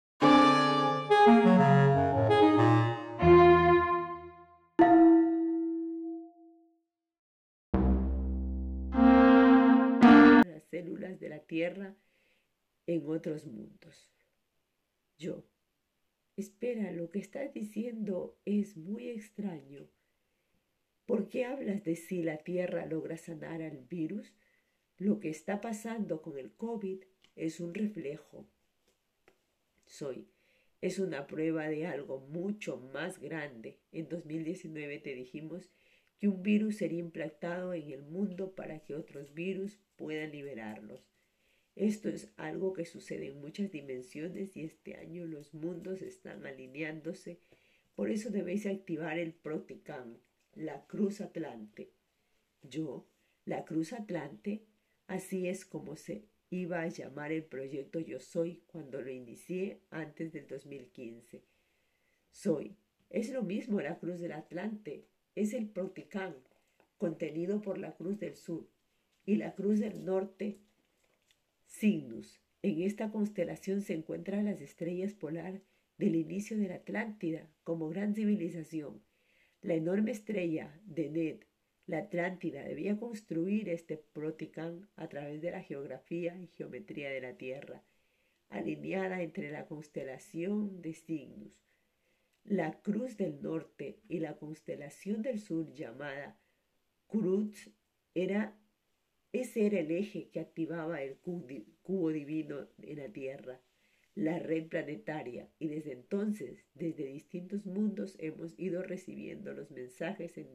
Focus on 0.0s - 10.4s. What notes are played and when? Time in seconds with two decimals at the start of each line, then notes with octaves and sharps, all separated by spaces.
0.22 D3 C4 D4 G#4 C5 D5 G#5
1.10 G#4
1.26 A#3
1.44 F#3
1.58 C#3
1.92 F#2
2.13 A2
2.29 G#4
2.41 D#4
2.57 A#2
3.22 E2 F4
4.79 E4 F5
7.74 C2
8.95 A#3 C4
10.02 A#3 B3 D4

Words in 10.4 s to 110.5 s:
las células de la Tierra en otros mundos. Yo. Espera, lo que estás diciendo es muy extraño. ¿Por qué hablas de si la Tierra logra sanar al virus? Lo que está pasando con el COVID es un reflejo. Soy. Es una prueba de algo mucho más grande. En 2019 te dijimos que un virus sería implantado en el mundo para que otros virus puedan liberarlos. Esto es algo que sucede en muchas dimensiones y este año los mundos están alineándose. Por eso debéis activar el Proticam, la Cruz Atlante. Yo, la Cruz Atlante, así es como se iba a llamar el proyecto Yo Soy cuando lo inicié antes del 2015. Soy. Es lo mismo la Cruz del Atlante. Es el Proticán, contenido por la Cruz del Sur. Y la Cruz del Norte, Cygnus. En esta constelación se encuentran las estrellas polar del inicio de la Atlántida como gran civilización la enorme estrella de Ned, la Atlántida, debía construir este Proticán a través de la geografía y geometría de la Tierra, alineada entre la constelación de Cygnus, la Cruz del Norte y la constelación del Sur llamada Cruz era ese era el eje que activaba el cubo divino en la Tierra la red planetaria y desde entonces, desde distintos mundos, hemos ido recibiendo los mensajes en